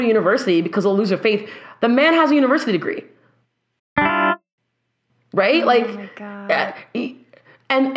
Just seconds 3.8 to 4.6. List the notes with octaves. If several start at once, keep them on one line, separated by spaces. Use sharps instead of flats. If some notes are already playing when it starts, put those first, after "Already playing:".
G3 D4 E4 F4